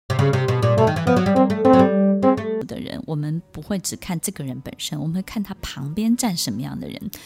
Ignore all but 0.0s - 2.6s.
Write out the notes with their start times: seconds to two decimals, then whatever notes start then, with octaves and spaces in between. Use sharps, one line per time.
0.10 C3
0.19 C#3
0.33 C3
0.48 B2
0.62 A#2
0.78 B2 A3
0.87 D#3
0.96 E3
1.07 F3 B3
1.16 F#3
1.26 G3
1.35 A#3 C4
1.50 A3
1.65 A3 C4
1.73 F#3
1.79 G3
2.23 G#3 C4
2.37 A3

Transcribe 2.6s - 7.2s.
的人，我们不会只看这个人本身，我们会看他旁边站什么样的人。